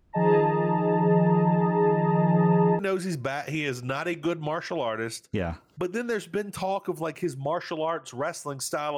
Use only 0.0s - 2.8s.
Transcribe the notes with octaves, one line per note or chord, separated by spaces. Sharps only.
D#3 F3 G#4 D#5 A5 A#5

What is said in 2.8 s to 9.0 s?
knows he's bad. He is not a good martial artist. Yeah, but then there's been talk of like his martial arts wrestling style.